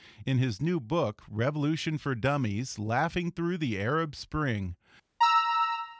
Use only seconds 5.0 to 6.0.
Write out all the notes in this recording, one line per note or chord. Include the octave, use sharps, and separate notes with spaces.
A#5 E6